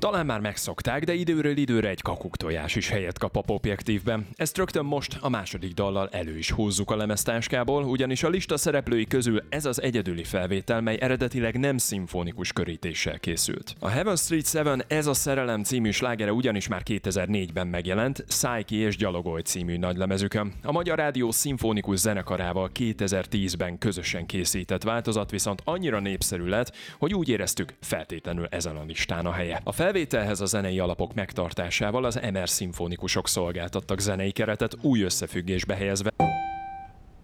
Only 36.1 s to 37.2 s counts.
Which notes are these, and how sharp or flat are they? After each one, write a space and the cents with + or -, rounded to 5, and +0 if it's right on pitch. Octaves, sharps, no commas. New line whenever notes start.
G5 -5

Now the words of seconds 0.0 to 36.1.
Talán már megszokták, de időről időre egy kakuktojás is helyet kap a popjektívben. Ezt rögtön most a második dallal elő is húzzuk a lemeztáskából, ugyanis a lista szereplői közül ez az egyedüli felvétel, mely eredetileg nem szimfonikus körítéssel készült. A Heaven Street 7 ez a szerelem című slágere ugyanis már 2004-ben megjelent, Psyche és Gyalogolj című nagylemezükön. A Magyar Rádió szimfonikus zenekarával 2010-ben közösen készített változat viszont annyira népszerű lett, hogy úgy éreztük feltétlenül ezen a listán a helye. A felvételhez a zenei alapok megtartásával az MR szimfonikusok szolgáltattak zenei keretet új összefüggésbe helyezve